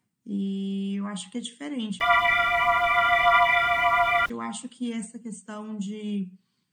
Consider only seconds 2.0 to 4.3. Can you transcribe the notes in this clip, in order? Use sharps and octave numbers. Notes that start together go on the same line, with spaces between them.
F5 B5 D6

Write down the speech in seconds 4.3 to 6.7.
Eu acho que essa questão de